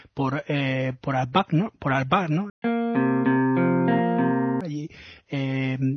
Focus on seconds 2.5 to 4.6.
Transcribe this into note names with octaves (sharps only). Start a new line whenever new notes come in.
A#3
C3
C3
F3
A#3
C3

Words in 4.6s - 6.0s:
Allí, eh,